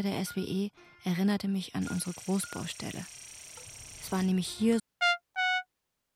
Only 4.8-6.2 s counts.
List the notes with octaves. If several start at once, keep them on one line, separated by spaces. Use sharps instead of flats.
F5
F#5